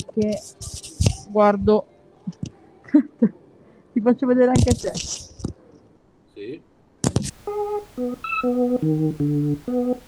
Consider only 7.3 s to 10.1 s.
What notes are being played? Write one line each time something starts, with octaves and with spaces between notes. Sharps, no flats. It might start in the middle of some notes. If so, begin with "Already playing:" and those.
G#4
B3
E6
B3
D#3
D3
B3